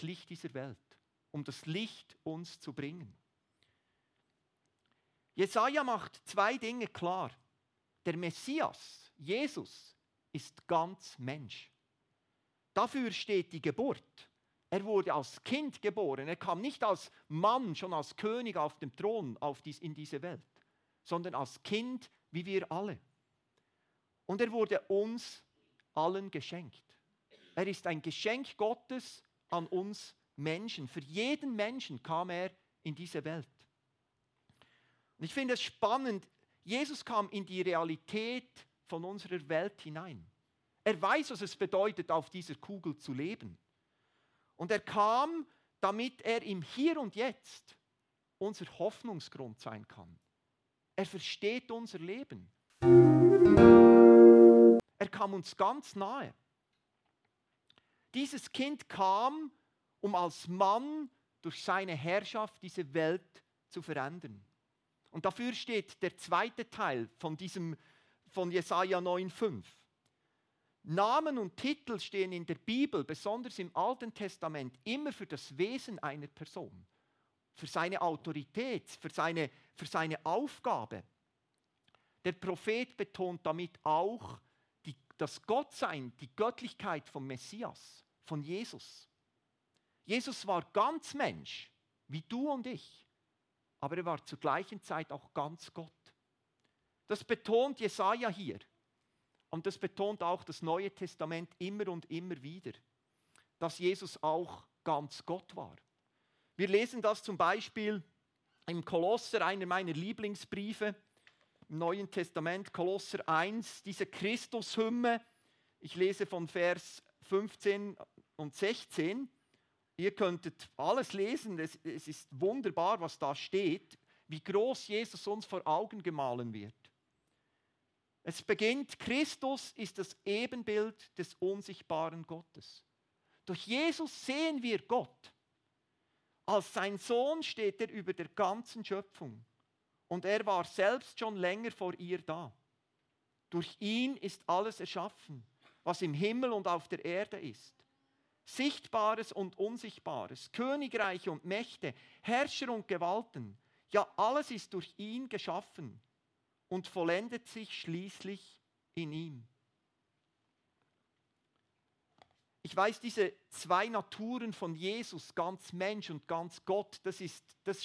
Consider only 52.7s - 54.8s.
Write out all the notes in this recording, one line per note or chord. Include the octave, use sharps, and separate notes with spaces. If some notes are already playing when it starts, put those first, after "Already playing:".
C3 F4
D#4
F4
G4
F4
G#3 D#4
G3 A#3 F4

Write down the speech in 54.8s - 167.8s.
Er kam uns ganz nahe. Dieses Kind kam, um als Mann durch seine Herrschaft diese Welt zu verändern. Und dafür steht der zweite Teil von diesem von Jesaja 9,5. Namen und Titel stehen in der Bibel, besonders im Alten Testament, immer für das Wesen einer Person, für seine Autorität, für seine, für seine Aufgabe. Der Prophet betont damit auch die, das Gottsein, die Göttlichkeit vom Messias, von Jesus. Jesus war ganz Mensch, wie du und ich, aber er war zur gleichen Zeit auch ganz Gott. Das betont Jesaja hier. Und das betont auch das Neue Testament immer und immer wieder, dass Jesus auch ganz Gott war. Wir lesen das zum Beispiel im Kolosser, einer meiner Lieblingsbriefe im Neuen Testament, Kolosser 1, diese Christushymne. Ich lese von Vers 15 und 16. Ihr könntet alles lesen, es, es ist wunderbar, was da steht, wie groß Jesus uns vor Augen gemahlen wird. Es beginnt, Christus ist das Ebenbild des unsichtbaren Gottes. Durch Jesus sehen wir Gott. Als sein Sohn steht er über der ganzen Schöpfung und er war selbst schon länger vor ihr da. Durch ihn ist alles erschaffen, was im Himmel und auf der Erde ist. Sichtbares und Unsichtbares, Königreiche und Mächte, Herrscher und Gewalten, ja alles ist durch ihn geschaffen und vollendet sich schließlich in ihm. Ich weiß, diese zwei Naturen von Jesus, ganz Mensch und ganz Gott, das, ist, das